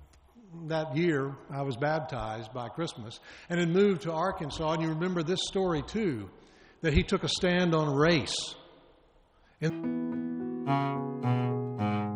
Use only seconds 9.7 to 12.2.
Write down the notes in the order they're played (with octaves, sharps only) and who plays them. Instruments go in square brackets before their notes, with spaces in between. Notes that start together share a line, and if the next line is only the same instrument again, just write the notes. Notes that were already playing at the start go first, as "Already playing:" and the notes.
Already playing: [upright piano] E3
B3
B3
F#4
[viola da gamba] C#3 [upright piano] G#4
[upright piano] B3
[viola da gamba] B2 [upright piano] G#4
[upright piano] G#4
[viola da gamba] G#2 [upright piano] G#3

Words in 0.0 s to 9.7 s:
that year. I was baptized by Christmas and had moved to Arkansas. And you remember this story too that he took a stand on race in